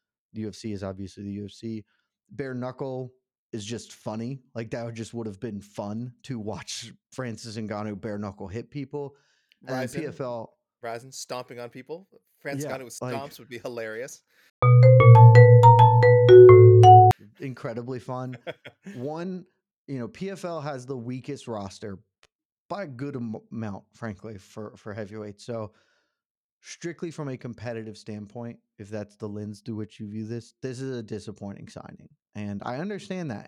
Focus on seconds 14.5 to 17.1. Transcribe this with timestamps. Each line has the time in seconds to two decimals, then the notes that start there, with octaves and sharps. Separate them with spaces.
14.62 B2
14.83 C5
15.00 A#2
15.15 A5
15.35 B4
15.63 A#5
15.79 A5
16.03 B4
16.29 F#4
16.49 A2
16.83 F#5